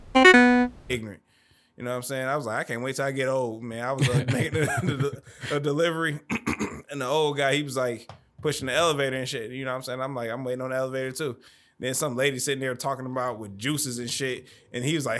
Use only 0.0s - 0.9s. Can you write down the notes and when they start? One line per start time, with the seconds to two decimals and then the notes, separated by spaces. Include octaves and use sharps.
0.15 C4
0.24 F#4
0.34 B3